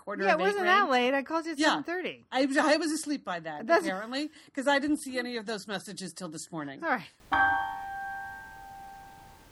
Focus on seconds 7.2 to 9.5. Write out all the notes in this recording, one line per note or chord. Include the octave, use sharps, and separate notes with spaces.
G5 A5 A#5 C#6 G6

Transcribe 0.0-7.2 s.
quarter Yeah, it wasn't that late. I called you at Yeah. seven thirty. I, I was asleep by then, That's- apparently, because I didn't see any of those messages till this morning. All right.